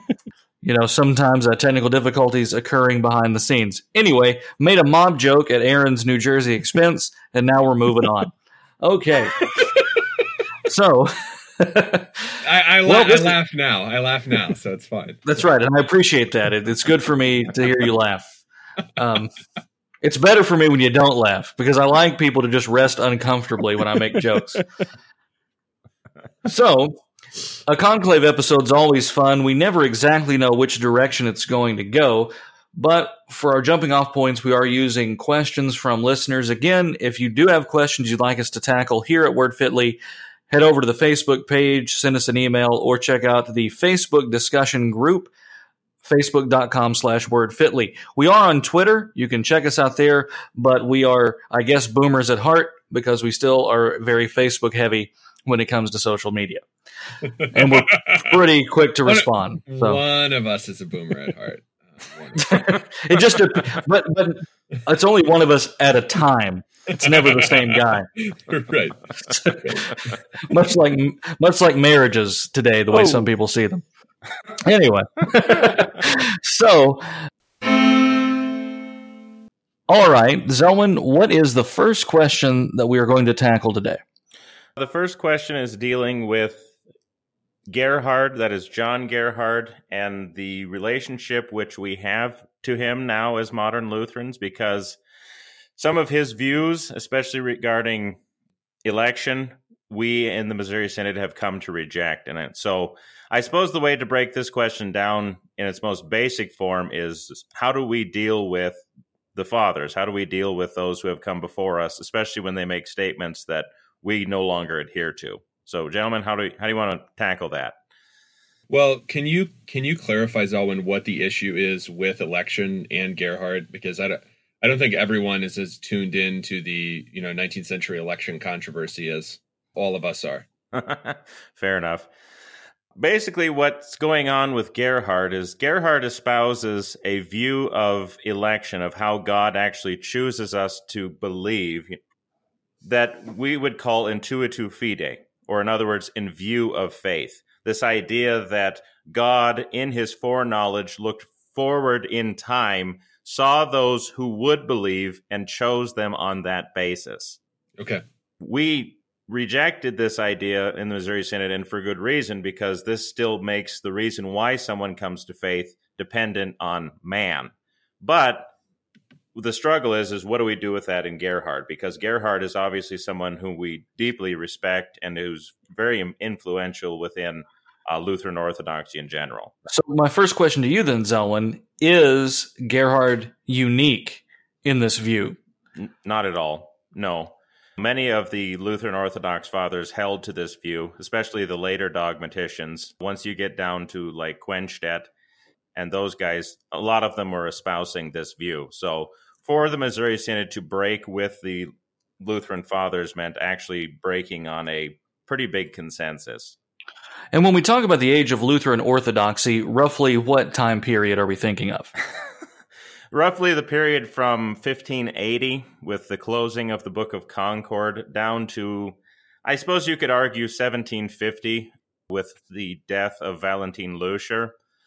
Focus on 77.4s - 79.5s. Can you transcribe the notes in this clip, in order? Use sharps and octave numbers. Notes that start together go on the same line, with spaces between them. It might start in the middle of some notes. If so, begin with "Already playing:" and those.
A3 C4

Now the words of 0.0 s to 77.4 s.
you know, sometimes uh, technical difficulties occurring behind the scenes. Anyway, made a mob joke at Aaron's New Jersey expense, and now we're moving on. Okay. so I, I, la- well, I laugh now. I laugh now, so it's fine. That's right, and I appreciate that. It, it's good for me to hear you laugh. Um, it's better for me when you don't laugh because I like people to just rest uncomfortably when I make jokes. So, a conclave episode is always fun. We never exactly know which direction it's going to go, but for our jumping off points, we are using questions from listeners. Again, if you do have questions you'd like us to tackle here at Word Fitly, head over to the Facebook page, send us an email, or check out the Facebook discussion group, facebook.com slash wordfitly. We are on Twitter. You can check us out there, but we are, I guess, boomers at heart because we still are very Facebook heavy when it comes to social media. and we're pretty quick to respond. So. One of us is a boomer at heart. it just, but but it's only one of us at a time. It's never the same guy. right. much like much like marriages today, the way oh. some people see them. Anyway, so